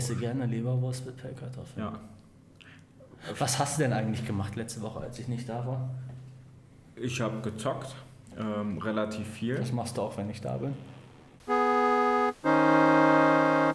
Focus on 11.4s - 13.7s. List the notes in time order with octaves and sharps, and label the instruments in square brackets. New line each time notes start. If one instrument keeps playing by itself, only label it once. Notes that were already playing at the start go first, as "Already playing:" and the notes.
[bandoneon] B3 G#4
D#3 C#4 D#4 C5